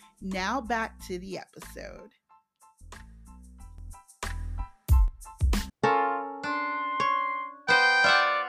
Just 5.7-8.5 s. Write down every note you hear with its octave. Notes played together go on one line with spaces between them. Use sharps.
C#4 F4 A4 A#4
D4 C6
C#5
B3 C5 D#5 G5
F4 D5 E5 F#5